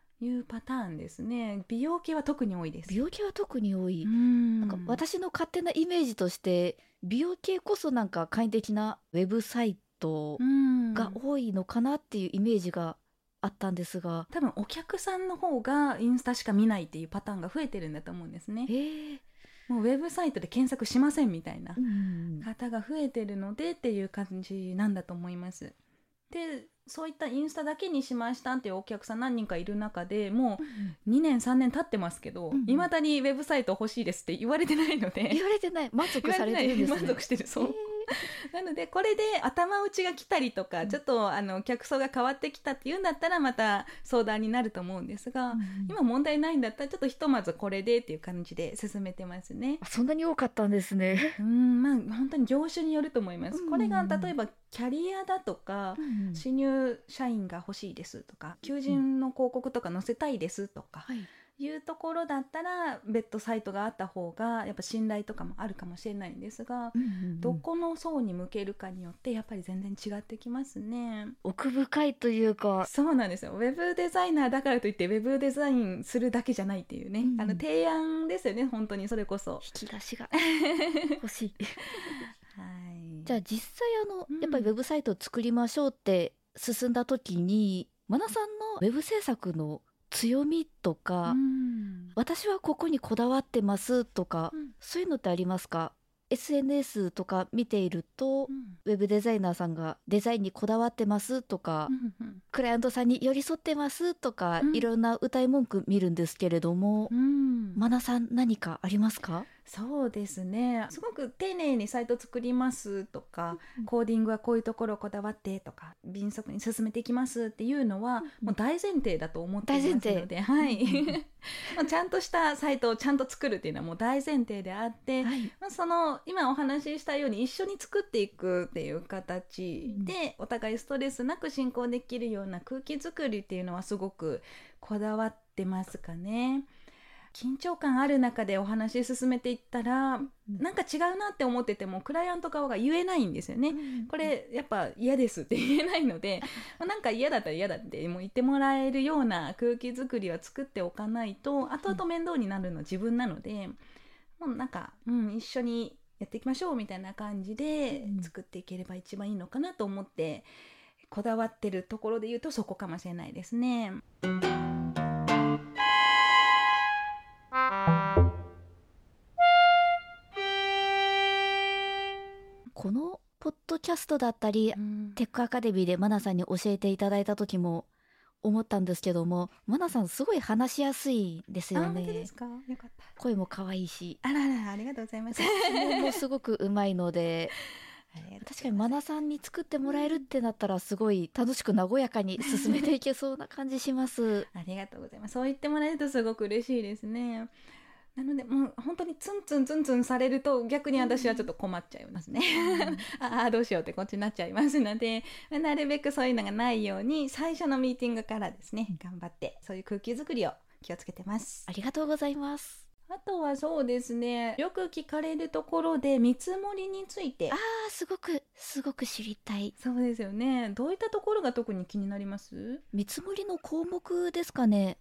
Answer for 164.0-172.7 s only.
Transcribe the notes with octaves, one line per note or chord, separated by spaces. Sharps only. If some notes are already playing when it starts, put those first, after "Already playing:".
F#3
E2 F#4 G5
D#2
D3 A3 F5 A5 C6
G#5 B5 C6
C4
G3
E3
F2
F5
G4 G5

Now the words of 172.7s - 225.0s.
このポッドキャストだったり、うん、テックアカデミーでマナさんに教えていただいた時も思ったんですけども、マナさんすごい話しやすいですよね。ですか？よかった。声も可愛いし。あらら、ありがとうございます。質問もすごくうまいので、確かにマナさんに作ってもらえるってなったらすごい楽しく和やかに進めていけそうな感じします。ありがとうございます。そう言ってもらえるとすごく嬉しいですね。なので、もう本当にツンツンツンツンされると逆に私はちょっと困っちゃいますね。ああ、どうしようってこっちになっちゃいますので、 なるべくそういうのがないように、最初のミーティングからですね、頑張って、そういう空気づくりを気をつけてます。ありがとうございます。あとはそうですね、よく聞かれるところで見積もりについて。ああ、すごく、すごく知りたい。そうですよね。どういったところが特に気になります？見積もりの項目ですかね。